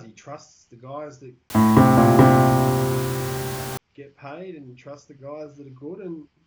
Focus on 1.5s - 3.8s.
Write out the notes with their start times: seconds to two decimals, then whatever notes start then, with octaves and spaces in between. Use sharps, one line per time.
1.55 A2
1.77 C3
1.97 A#2
2.19 C3